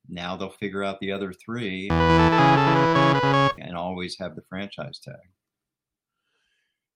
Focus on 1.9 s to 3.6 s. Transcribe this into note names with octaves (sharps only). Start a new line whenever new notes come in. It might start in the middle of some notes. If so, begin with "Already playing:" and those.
Already playing: E2
B4
E3
A4
A4
C#3 G#4
A4
E3
B4
C#3 C#5
B4
C#3
C#5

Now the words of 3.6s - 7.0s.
and always have the franchise tag.